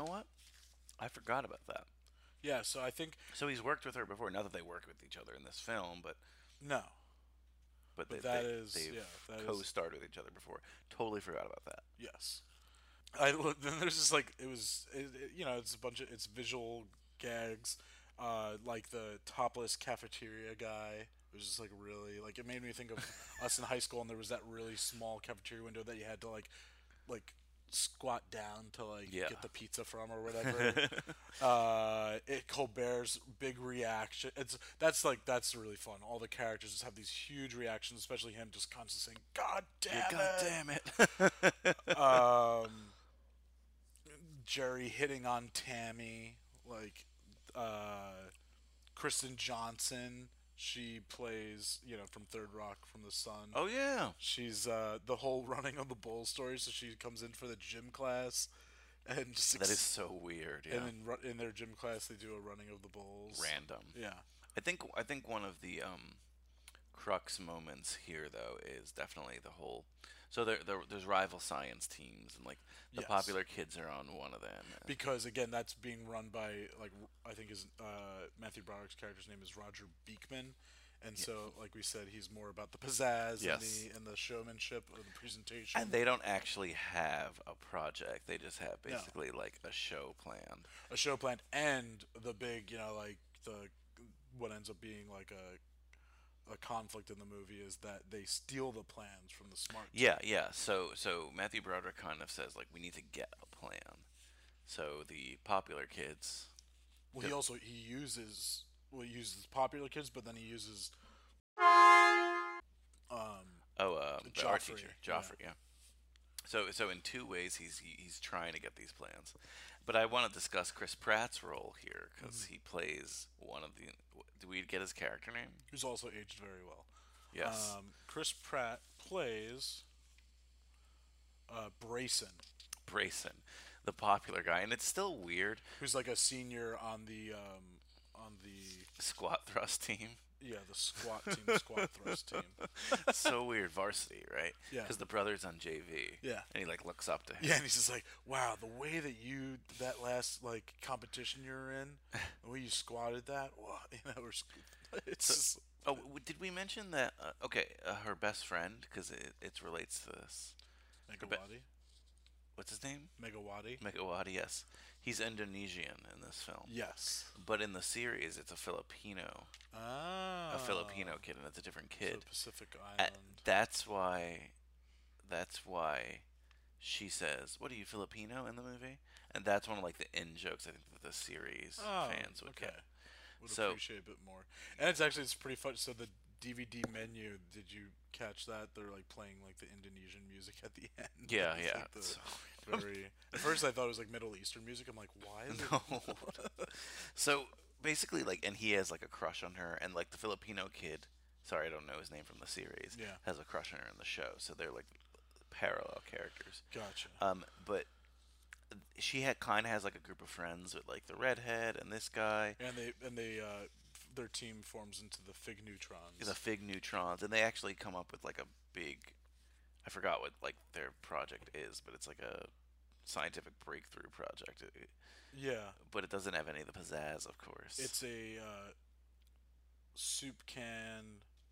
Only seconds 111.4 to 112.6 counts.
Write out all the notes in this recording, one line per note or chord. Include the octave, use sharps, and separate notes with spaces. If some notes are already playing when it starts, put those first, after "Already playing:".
F4 G#4 C6